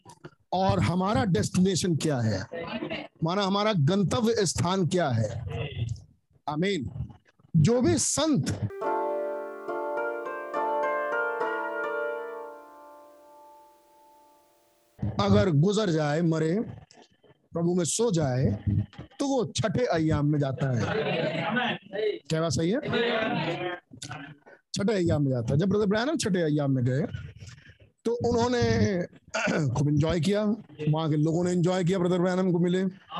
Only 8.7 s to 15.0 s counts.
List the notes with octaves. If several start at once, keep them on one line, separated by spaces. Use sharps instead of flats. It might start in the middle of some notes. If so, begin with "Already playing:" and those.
Already playing: G4
A3 D4 F4
A3 D4 F4
A#4
C5
A3 D4 F4 D5
C5
A#4
A3 E4 A#4
D5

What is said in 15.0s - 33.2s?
अगर गुजर जाए, मरे, प्रभु में सो जाए तो वो छठे अयाम में जाता है। क्या बात सही है? छठे अयाम में जाता है। जब ब्रदर ब्रैनम छठे अयाम में गए तो उन्होंने खूब एंजॉय किया। वहाँ के लोगों ने एंजॉय किया ब्रदर ब्रैनम को मिले।